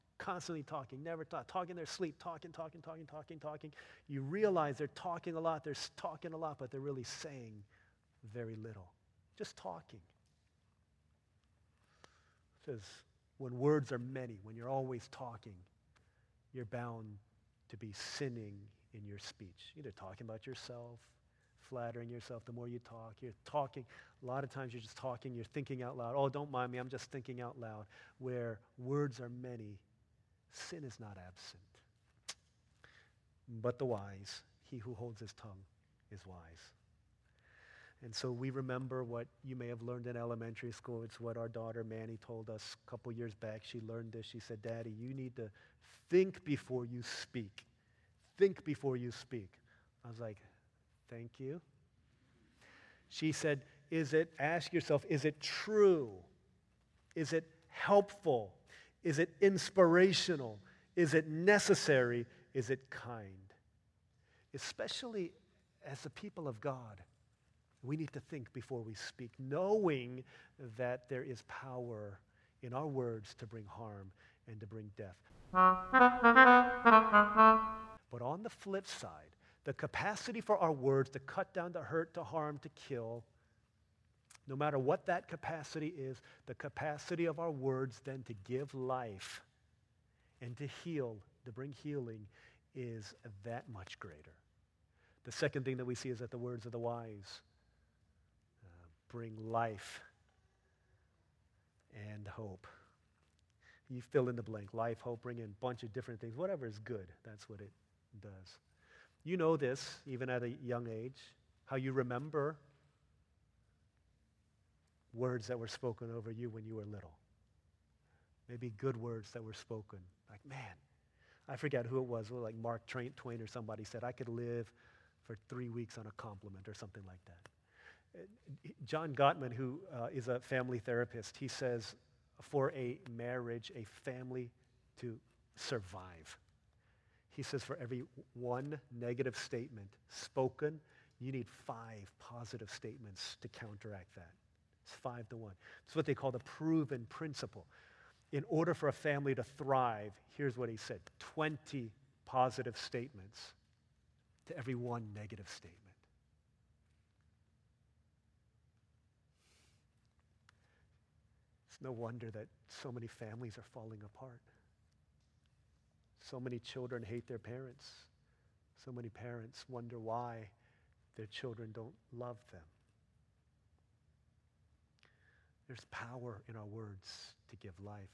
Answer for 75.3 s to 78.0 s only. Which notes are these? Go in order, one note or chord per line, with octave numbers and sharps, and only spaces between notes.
F#3
C4
B3
A#3
C4
B3
A#3
A3
G#3
A3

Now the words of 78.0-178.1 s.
But on the flip side, the capacity for our words to cut down, to hurt, to harm, to kill, no matter what that capacity is, the capacity of our words then to give life and to heal to bring healing is that much greater. The second thing that we see is that the words of the wise uh, bring life and hope. You fill in the blank life, hope, bring in a bunch of different things. Whatever is good, that's what it does. You know this, even at a young age, how you remember words that were spoken over you when you were little. Maybe good words that were spoken. Like, man, I forget who it was, like Mark Twain or somebody said, I could live for three weeks on a compliment or something like that. Uh, John Gottman, who uh, is a family therapist, he says for a marriage, a family to survive, he says for every one negative statement spoken, you need five positive statements to counteract that. It's five to one. It's what they call the proven principle in order for a family to thrive, here's what he said 20 positive statements to every one negative statement. It's no wonder that so many families are falling apart. So many children hate their parents. So many parents wonder why their children don't love them. There's power in our words to give life.